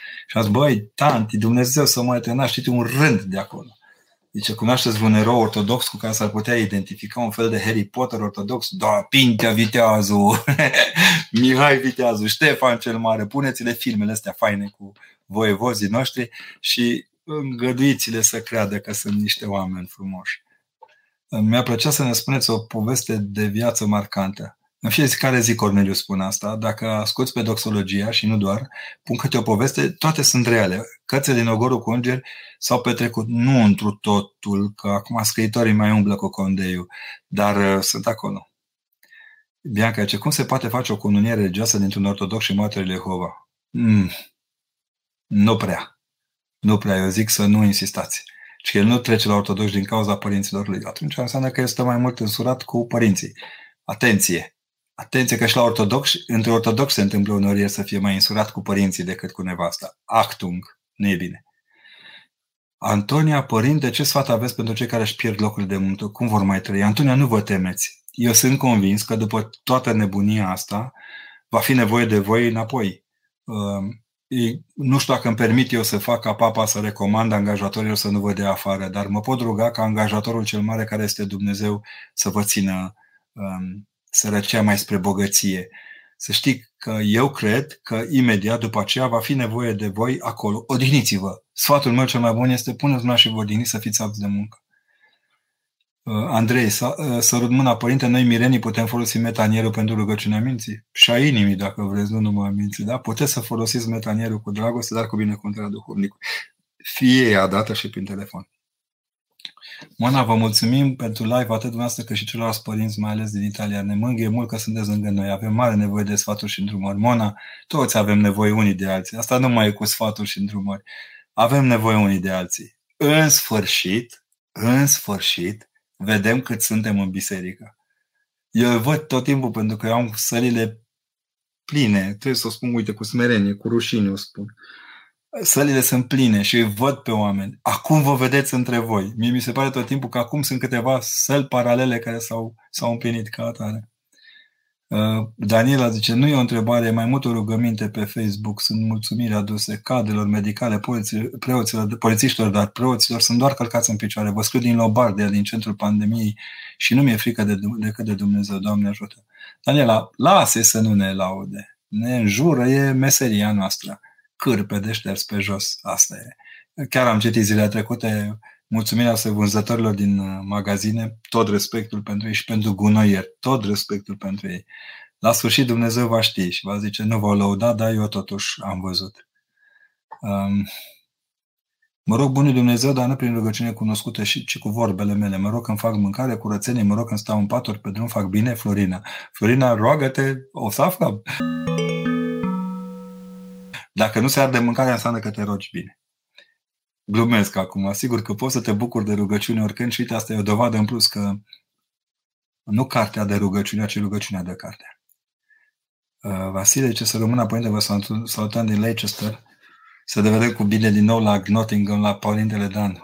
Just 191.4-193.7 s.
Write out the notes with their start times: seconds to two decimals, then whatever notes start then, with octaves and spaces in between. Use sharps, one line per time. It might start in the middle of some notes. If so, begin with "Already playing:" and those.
Already playing: E3 B3 C#5
191.67 E3 B4
191.78 A4
191.89 B4
192.05 B3
192.43 F#3